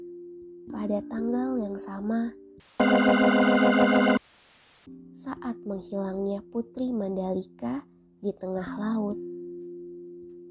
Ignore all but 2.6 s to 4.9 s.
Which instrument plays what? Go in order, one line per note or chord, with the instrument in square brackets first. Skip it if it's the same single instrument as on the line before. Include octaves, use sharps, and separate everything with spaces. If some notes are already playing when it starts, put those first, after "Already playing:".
[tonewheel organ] G#3 B3 C4 F5 F#6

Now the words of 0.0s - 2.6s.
pada tanggal yang sama